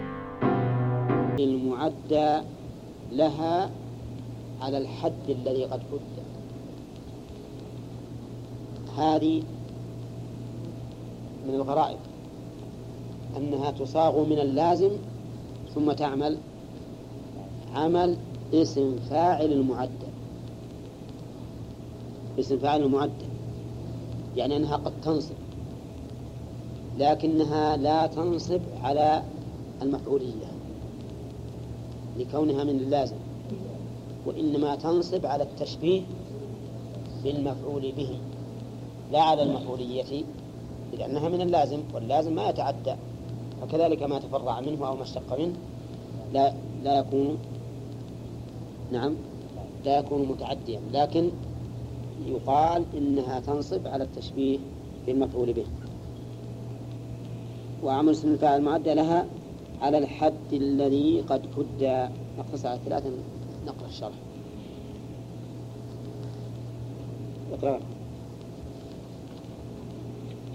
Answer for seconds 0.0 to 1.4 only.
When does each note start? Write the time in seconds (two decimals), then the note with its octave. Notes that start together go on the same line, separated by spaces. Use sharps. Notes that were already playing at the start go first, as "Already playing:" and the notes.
Already playing: G2 D3 G3 C4
0.41 G2 B2 D3 G3 C4 F4
1.09 G2 D3 G3 C4 F4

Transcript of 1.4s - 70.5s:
المعدى لها على الحد الذي قد حد. هذه من الغرائب. أنها تصاغ من اللازم ثم تعمل عمل اسم فاعل المعدل اسم فاعل المعدل يعني أنها قد تنصب. لكنها لا تنصب على المفعولية لكونها من اللازم وإنما تنصب على التشبيه بالمفعول به لا على المفعولية لأنها من اللازم واللازم ما يتعدى. وكذلك ما تفرع منه أو ما اشتق منه لا لا يكون نعم لا يكون متعديا لكن يقال إنها تنصب على التشبيه بالمفعول به. وعمل اسم الفاعل المعدى لها على الحد الذي قد كد. نقص على ثلاثة نقرأ الشرح. اقرأ.